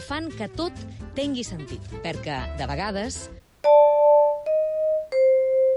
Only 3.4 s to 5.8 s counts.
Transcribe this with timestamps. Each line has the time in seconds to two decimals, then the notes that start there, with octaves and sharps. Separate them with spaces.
3.64 D5 A5
4.46 D#5
5.12 C5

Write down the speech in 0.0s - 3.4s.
fan que tot tingui sentit. Perquè, de vegades,